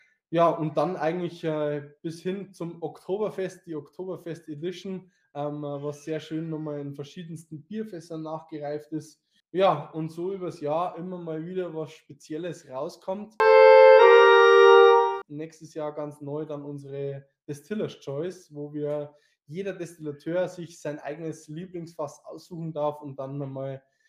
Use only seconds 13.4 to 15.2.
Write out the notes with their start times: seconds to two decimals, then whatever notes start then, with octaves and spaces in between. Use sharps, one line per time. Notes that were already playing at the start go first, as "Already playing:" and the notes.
Already playing: A4 C5
13.99 G4 A#4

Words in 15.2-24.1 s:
Nächstes Jahr ganz neu dann unsere Distillers Choice, wo wir jeder Destillateur sich sein eigenes Lieblingsfass aussuchen darf und dann nochmal